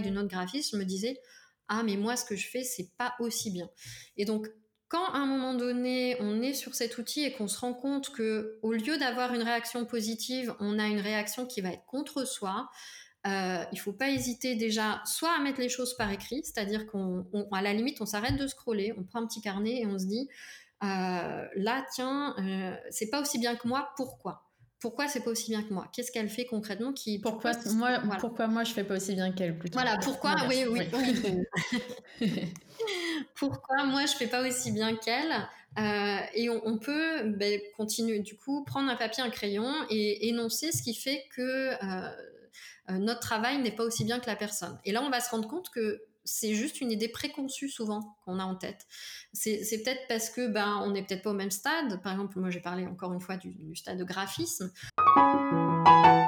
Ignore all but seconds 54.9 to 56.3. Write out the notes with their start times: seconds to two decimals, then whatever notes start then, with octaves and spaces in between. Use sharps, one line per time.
54.98 D#6
55.07 C#6
55.16 C#4 G#5 B5
55.34 C#4
55.51 E3
55.68 E3
55.86 E3 G#5 B5
56.04 E3 F#5 A5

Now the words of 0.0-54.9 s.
d'une autre graphiste, je me disais ah mais moi ce que je fais c'est pas aussi bien. Et donc quand à un moment donné on est sur cet outil et qu'on se rend compte que au lieu d'avoir une réaction positive, on a une réaction qui va être contre soi, euh, il faut pas hésiter déjà soit à mettre les choses par écrit, c'est-à-dire qu'on, à la limite, on s'arrête de scroller, on prend un petit carnet et on se dit, là, tiens, euh, c'est pas aussi bien que moi, pourquoi? Pourquoi c'est pas aussi bien que moi? Qu'est-ce qu'elle fait concrètement qui pourquoi, moi pourquoi moi je fais pas aussi bien qu'elle plutôt? Voilà, pourquoi? Oui oui, oui. pourquoi moi je fais pas aussi bien qu'elle? Euh, et on, peut ben, continuer du coup prendre un papier un crayon et énoncer ce qui fait que euh, euh, notre travail n'est pas aussi bien que la personne. Et là on va se rendre compte que c'est juste une idée préconçue souvent qu'on a en tête. C'est, peut-être parce que ben on n'est peut-être pas au même stade. Par exemple, moi j'ai parlé encore une fois du, stade de graphisme.